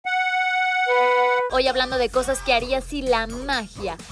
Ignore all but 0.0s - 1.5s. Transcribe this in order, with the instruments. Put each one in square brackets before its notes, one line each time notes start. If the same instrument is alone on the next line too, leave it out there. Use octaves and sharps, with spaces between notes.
[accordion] F#5
[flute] B4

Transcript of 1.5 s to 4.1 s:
Hoy hablando de cosas que haría si la magia